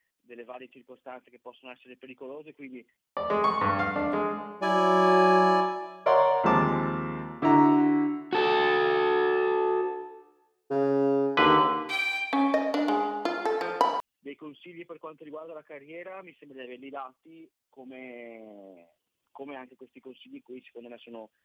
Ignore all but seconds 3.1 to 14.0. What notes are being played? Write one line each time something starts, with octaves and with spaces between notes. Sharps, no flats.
D5
G#3
C#6
G2
F5
D4
G#3
F#3 E4 D5 G#5
A#4 C#5 D5 F#5 C6
D#2 F3 G#3 C4 A5 D6
D3 E4 F#4 A#5
F#4 A4
C#3
D#2 D3 B4
G5
C#4
D#5
D4
G#3
F4
A4
F3
B5